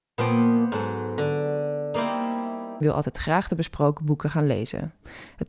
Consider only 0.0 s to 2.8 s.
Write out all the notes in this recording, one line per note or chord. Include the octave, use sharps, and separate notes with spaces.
A#2 F3 A#3 B3 C5 G5
G#2 F#3 A4
D3
G3 A#3 C4 D#4 E4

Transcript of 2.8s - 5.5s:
wil altijd graag de besproken boeken gaan lezen. Het